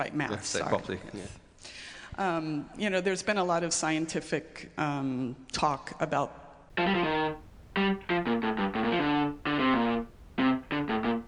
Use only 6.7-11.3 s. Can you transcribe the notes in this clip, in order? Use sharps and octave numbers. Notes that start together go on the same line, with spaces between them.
F3
G3
F3
D#3
G3
F3
A#2
A2
G2
A2
A#2
F3
D3
D3
C3
A#2
C3
D3
A2
A#2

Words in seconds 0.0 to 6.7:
right, maths. Yeah, properly. Yeah. Um, you know, there's been a lot of scientific um, talk about